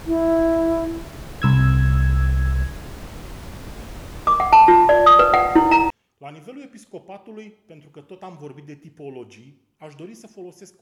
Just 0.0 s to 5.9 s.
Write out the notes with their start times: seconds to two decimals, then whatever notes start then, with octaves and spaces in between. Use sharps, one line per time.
0.07 E4
1.42 C2 E6 G#6
4.27 D6
4.40 F#5
4.53 A5
4.68 F4
4.89 D5
5.06 D#6
5.19 B4
5.34 F#5
5.55 E4
5.71 A#5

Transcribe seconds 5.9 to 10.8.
La nivelul episcopatului, pentru că tot am vorbit de tipologii, aș dori să folosesc